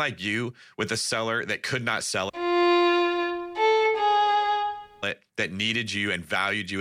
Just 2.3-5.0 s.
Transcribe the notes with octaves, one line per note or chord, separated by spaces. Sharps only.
F4
A4
G#4